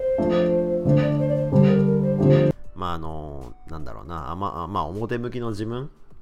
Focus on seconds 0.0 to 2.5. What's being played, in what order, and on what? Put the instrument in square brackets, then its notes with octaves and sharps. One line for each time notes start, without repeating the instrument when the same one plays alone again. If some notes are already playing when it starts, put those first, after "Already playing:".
Already playing: [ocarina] C5
[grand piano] F3 A3 D4
[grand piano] D3 A3 D4 [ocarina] C5
[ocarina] D5
C5
D5
C5
[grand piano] D3 G3 D4 A4 [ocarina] C5
[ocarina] A#4
A#4
C5
[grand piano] D3 F3 A3 D4 G4 [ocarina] C5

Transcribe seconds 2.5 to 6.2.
まああの、なんだろうな、ま、まあ、表向きの自分